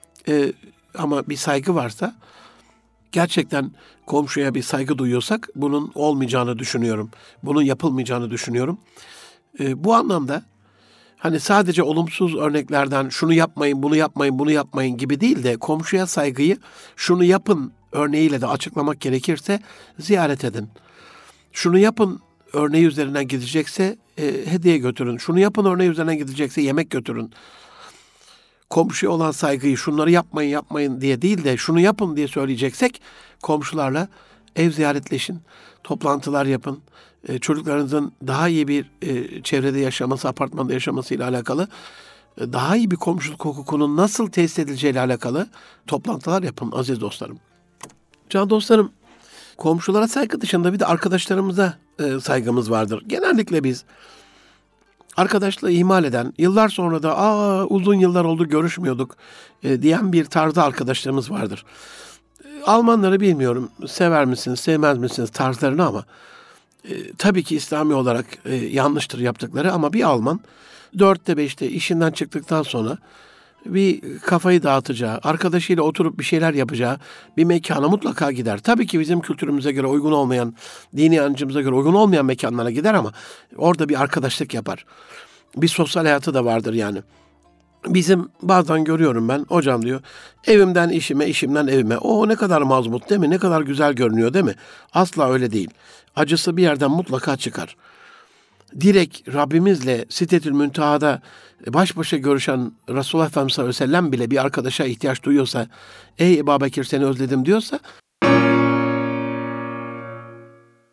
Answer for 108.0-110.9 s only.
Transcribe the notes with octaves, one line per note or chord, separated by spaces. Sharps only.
A#2 C#4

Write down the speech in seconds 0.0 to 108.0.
Ee, ama bir saygı varsa gerçekten komşuya bir saygı duyuyorsak bunun olmayacağını düşünüyorum. Bunun yapılmayacağını düşünüyorum. Ee, bu anlamda hani sadece olumsuz örneklerden şunu yapmayın, bunu yapmayın, bunu yapmayın gibi değil de komşuya saygıyı şunu yapın örneğiyle de açıklamak gerekirse ziyaret edin. Şunu yapın örneği üzerinden gidecekse e, hediye götürün. Şunu yapın örneği üzerinden gidecekse yemek götürün. Komşuya olan saygıyı şunları yapmayın yapmayın diye değil de şunu yapın diye söyleyeceksek komşularla ev ziyaretleşin, toplantılar yapın. E, çocuklarınızın daha iyi bir e, çevrede yaşaması, apartmanda yaşaması ile alakalı e, daha iyi bir komşuluk hukukunun nasıl tesis edileceği ile alakalı toplantılar yapın aziz dostlarım. Can dostlarım, komşulara saygı dışında bir de arkadaşlarımıza saygımız vardır. Genellikle biz arkadaşlığı ihmal eden, yıllar sonra da aa uzun yıllar oldu görüşmüyorduk e, diyen bir tarzda arkadaşlarımız vardır. E, Almanları bilmiyorum, sever misiniz, sevmez misiniz tarzlarını ama e, tabii ki İslami olarak e, yanlıştır yaptıkları ama bir Alman dörtte beşte işinden çıktıktan sonra bir kafayı dağıtacağı, arkadaşıyla oturup bir şeyler yapacağı bir mekana mutlaka gider. Tabii ki bizim kültürümüze göre uygun olmayan, dini inancımıza göre uygun olmayan mekanlara gider ama orada bir arkadaşlık yapar. Bir sosyal hayatı da vardır yani. Bizim bazen görüyorum ben, hocam diyor, evimden işime, işimden evime. O ne kadar mazmut değil mi? Ne kadar güzel görünüyor değil mi? Asla öyle değil. Acısı bir yerden mutlaka çıkar direkt Rabbimizle Sitetül Münteha'da baş başa görüşen Resulullah Efendimiz sallallahu aleyhi ve sellem bile bir arkadaşa ihtiyaç duyuyorsa, ey Ebu Bekir seni özledim diyorsa